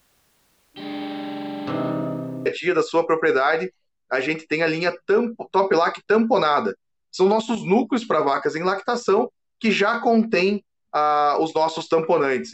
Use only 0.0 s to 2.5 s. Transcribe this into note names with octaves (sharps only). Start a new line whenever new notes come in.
G#3 D4 G4
C3 E3 D#4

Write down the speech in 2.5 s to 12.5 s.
a dia da sua propriedade, a gente tem a linha Tampo, Top Lock Tamponada. São nossos núcleos para vacas em lactação que já contém os nossos tamponantes.